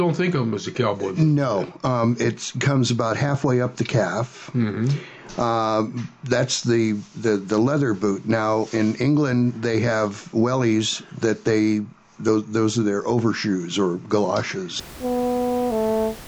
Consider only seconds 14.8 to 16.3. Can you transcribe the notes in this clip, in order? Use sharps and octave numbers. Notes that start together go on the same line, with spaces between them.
B3
A3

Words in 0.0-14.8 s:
don't think of them as a cowboy. no, um, it comes about halfway up the calf. Uh, that's the, the the leather boot. Now in England they have wellies that they those those are their overshoes or galoshes.